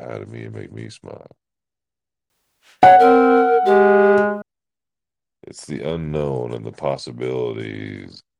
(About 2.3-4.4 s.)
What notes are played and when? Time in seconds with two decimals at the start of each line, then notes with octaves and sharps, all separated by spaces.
2.83 C#5 F#5
2.99 C4 A#4
3.65 G#3 G4